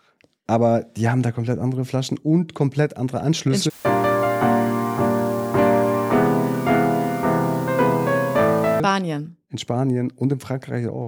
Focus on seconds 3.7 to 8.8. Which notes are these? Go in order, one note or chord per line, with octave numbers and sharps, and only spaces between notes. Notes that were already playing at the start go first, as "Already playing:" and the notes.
A#2 G3 A#3 D4 D5
D5
F5
A#2 G3 A#3 D4 F#5
A#2 G3 A#3 D4
A#2 G3 A#3 D4
C3 E3 G#3 B3
C3 E3 G#3 B3 F5
C3 E3 G#3 B3
C5
C3 E3 G#3 B3 B4
C#5
A2 E3 A3 D5
E5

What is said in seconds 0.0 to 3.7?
Aber die haben da komplett andere Flaschen und komplett andere in Anschlüsse.